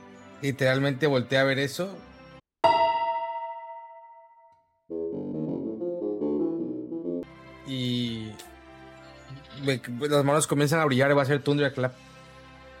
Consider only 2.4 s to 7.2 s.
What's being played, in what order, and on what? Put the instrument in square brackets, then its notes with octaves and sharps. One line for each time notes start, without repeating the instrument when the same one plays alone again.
[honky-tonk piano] E5 A#5
[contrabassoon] E2
G1
D#2
F#1
A2
F3
G#2
D2
E3
B1
E3
F2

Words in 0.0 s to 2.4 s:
literalmente voltea a ver eso